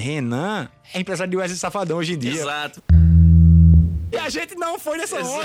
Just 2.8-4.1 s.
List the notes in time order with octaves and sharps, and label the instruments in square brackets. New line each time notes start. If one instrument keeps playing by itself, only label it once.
[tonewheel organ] E2